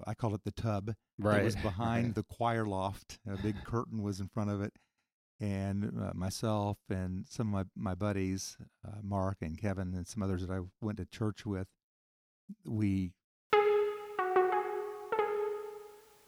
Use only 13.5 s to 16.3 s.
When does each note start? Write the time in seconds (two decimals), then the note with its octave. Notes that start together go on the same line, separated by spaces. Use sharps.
13.53 G#4
14.19 F#4
14.36 F#4
14.52 G#4
15.12 A4
15.19 G#4